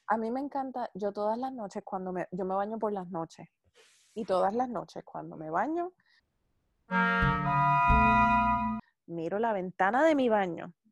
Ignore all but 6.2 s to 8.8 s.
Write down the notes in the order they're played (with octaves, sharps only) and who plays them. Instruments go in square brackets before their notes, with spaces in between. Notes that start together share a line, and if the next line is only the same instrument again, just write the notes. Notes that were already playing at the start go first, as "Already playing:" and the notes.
[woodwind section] F#3 A#3
[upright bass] D3
[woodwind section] F5 B5 D#6
[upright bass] B1 A3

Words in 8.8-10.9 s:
miro la ventana de mi baño.